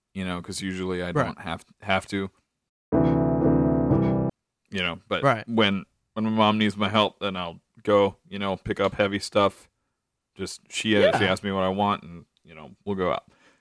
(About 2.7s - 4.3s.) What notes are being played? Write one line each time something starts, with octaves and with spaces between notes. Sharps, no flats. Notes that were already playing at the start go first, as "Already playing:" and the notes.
D2 C3 E3
D2 C3 E3
C2 C3 E3 G3